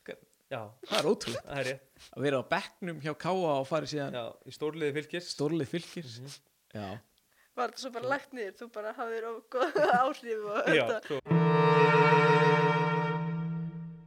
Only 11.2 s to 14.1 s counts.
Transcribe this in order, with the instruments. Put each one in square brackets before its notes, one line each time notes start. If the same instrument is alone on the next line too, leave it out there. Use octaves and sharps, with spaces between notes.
[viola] D3 A#4 [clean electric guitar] E3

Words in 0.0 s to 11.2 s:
já, Það er ótrúlega það er rétt. Að vera á bekknum hjá Káa og fara síðan já, í stórliði fylgis stórlið fylgis Mhm. Já, Var þetta svo bara lagt niður, þú bara hafðir of góð áhrif og já, svo